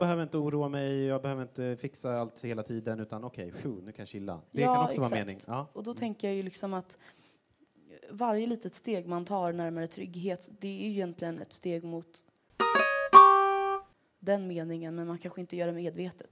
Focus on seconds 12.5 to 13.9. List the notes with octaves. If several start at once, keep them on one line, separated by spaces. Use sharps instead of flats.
A#4 D#6
C#5 D#5
G4 C#6 D6